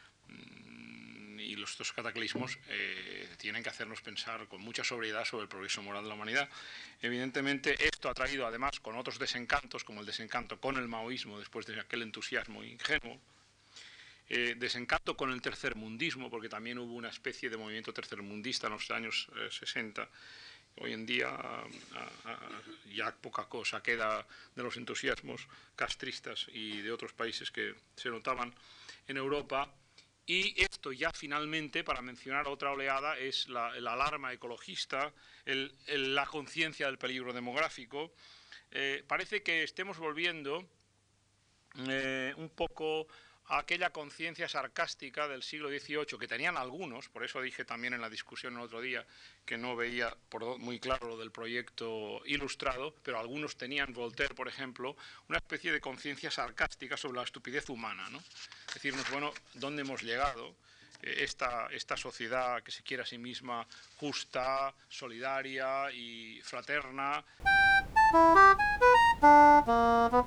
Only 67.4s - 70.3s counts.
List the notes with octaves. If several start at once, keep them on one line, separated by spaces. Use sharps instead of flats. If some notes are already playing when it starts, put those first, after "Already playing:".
G5
A5
E4
G4
G#5
B4
A#5
D4
A#3
B3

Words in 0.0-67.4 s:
mm, y los dos cataclismos eh, tienen que hacernos pensar con mucha sobriedad sobre el progreso moral de la humanidad. Evidentemente esto ha traído además con otros desencantos, como el desencanto con el maoísmo después de aquel entusiasmo ingenuo, eh, desencanto con el tercermundismo, porque también hubo una especie de movimiento tercermundista en los años 60, Hoy en día ya poca cosa queda de los entusiasmos castristas y de otros países que se notaban en Europa. Y esto ya finalmente, para mencionar otra oleada, es la, alarma ecologista, la conciencia del peligro demográfico. Eh, parece que estemos volviendo eh, un poco aquella conciencia sarcástica del siglo XVIII que tenían algunos, por eso dije también en la discusión el otro día que no veía muy claro lo del proyecto ilustrado, pero algunos tenían, Voltaire por ejemplo, una especie de conciencia sarcástica sobre la estupidez humana, ¿no? decirnos, bueno, ¿dónde hemos llegado? Eh, esta, esta sociedad que se quiere a sí misma justa, solidaria y fraterna,